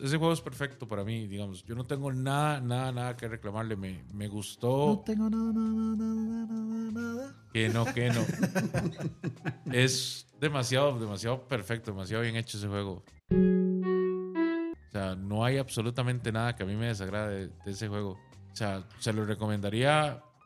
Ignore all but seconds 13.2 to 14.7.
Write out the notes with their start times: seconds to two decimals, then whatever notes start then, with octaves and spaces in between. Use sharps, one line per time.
13.31 F#3 G#4
13.83 F#4
14.35 E4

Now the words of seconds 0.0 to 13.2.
Ese juego es perfecto para mí, digamos. Yo no tengo nada, nada, nada que reclamarle. Me, me gustó. No tengo nada, nada, nada, nada, nada. Que no, que no. es demasiado, demasiado perfecto, demasiado bien hecho ese juego.